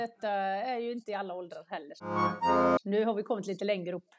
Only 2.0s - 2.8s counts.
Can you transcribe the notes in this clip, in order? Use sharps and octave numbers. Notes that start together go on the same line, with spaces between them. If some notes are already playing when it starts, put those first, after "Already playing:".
Already playing: G#2 F3 G#3
C#6
F2 F3 G#3 A#5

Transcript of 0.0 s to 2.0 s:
detta är ju inte i alla åldrar heller.